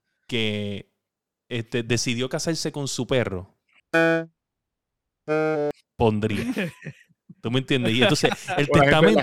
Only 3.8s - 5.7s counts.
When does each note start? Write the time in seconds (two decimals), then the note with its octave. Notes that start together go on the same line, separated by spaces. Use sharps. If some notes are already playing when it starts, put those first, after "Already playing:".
3.94 E3
5.29 D#3
5.56 D3